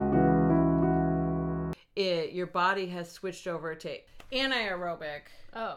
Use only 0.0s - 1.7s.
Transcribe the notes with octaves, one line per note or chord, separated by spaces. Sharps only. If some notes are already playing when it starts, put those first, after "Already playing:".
Already playing: C#2 F#4
C#3 E3 F#4
C#2 E4
F#4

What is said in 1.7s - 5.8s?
it your body has switched over to anaerobic. Oh.